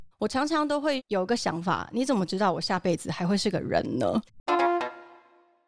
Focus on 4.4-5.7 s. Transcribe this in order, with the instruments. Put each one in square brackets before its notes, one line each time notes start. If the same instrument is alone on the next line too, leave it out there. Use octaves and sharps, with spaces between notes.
[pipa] D3 D4 [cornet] F4
[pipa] C#3 C#4
B2 B3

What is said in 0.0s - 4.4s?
我常常都会有个想法，你怎么知道我下辈子还会是个人呢？